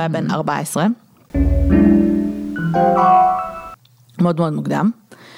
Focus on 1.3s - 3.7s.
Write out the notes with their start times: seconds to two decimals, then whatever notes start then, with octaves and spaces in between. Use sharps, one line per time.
1.34 A#1 D#2 C#4
1.70 F#3 G#3 D4 E4
2.56 E3 F#6
2.74 F3 G3 F4 C5 F5 G5
2.96 E5 F#5 B5 C#6 D6 E6
3.39 E6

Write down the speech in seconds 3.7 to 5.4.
מאוד מאוד מוקדם.